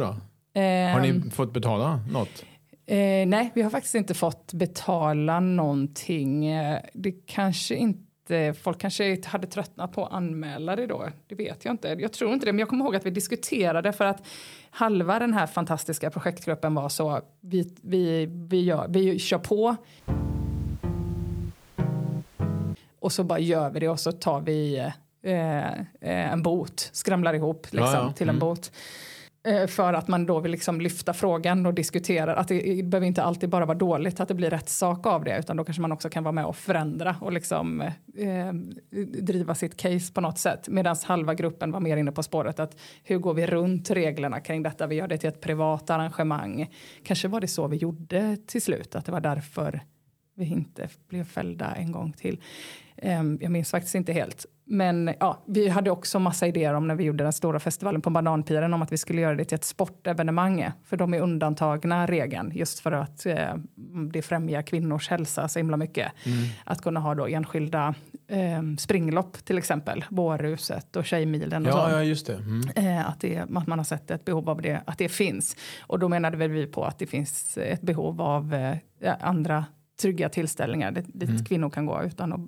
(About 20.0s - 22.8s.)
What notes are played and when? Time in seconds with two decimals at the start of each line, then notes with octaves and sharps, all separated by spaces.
20.08 C2 F2 A2 D3
20.83 G#1 E2 F3
21.78 C3 D#3 F#3
22.39 G2 D3 E3 G#3